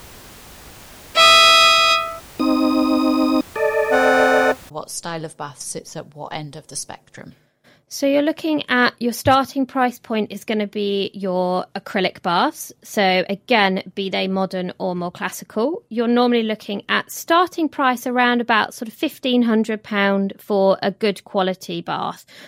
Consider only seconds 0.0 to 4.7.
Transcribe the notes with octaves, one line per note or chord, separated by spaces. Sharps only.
E5 D#6
C4 D#4 D#6
A4 D5 D#5
C4 F#5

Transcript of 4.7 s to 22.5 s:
what style of bath sits at what end of the spectrum. So you're looking at your starting price point is going to be your acrylic baths. So again, be they modern or more classical, you're normally looking at starting price around about sort of fifteen hundred pound for a good quality bath.